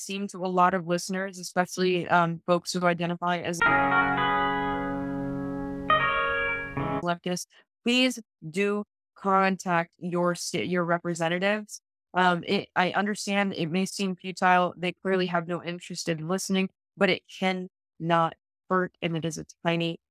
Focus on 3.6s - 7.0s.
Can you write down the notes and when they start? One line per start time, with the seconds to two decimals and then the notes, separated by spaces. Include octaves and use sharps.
3.62 A#4
3.66 C#3 F#3 C#4 E4 G#4
3.91 F#4 A#4
4.17 G#4 B4
5.90 D#5
6.00 A#4 C#5
6.77 C#3 E3 G#3